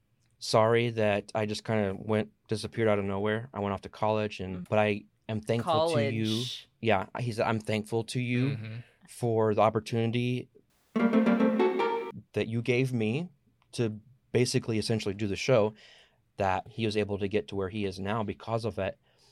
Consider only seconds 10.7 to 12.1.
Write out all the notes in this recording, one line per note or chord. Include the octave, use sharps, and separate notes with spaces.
A3
G3 A#3
A3 C4
G3 A#3
A3 C4
F#4 A4
G4 A#4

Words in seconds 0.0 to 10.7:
"Sorry that I just kind of went disappeared out of nowhere. I went off to college, and but I am thankful to you." Yeah, he said, "I'm thankful to you Mhm. for the opportunity